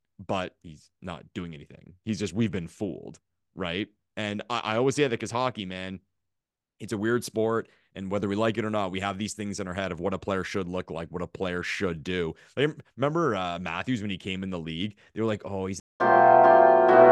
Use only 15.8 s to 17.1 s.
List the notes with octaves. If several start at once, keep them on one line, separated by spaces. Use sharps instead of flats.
B2 F#3 A3 F4 G4
F4 G4
B2 F#3 A3 E4 F#4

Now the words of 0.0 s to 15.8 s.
but he's not doing anything. He's just we've been fooled, right? And I, I always say that because hockey, man, it's a weird sport and whether we like it or not we have these things in our head of what a player should look like what a player should do. Like, remember uh, matthews when he came in the league they were like oh he's